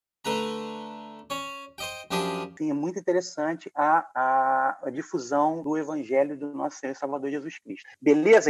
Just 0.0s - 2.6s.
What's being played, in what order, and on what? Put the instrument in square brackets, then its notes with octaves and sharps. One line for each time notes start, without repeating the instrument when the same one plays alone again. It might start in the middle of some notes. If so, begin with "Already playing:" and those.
[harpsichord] D3 A3 B4 A#5
C#4 C#5
C5 D#5 G5
F#2 F3 D4 G4 D#6